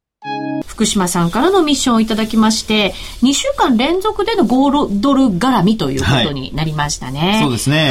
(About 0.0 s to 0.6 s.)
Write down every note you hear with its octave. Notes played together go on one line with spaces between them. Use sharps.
C#3 G#3 D#4 G#5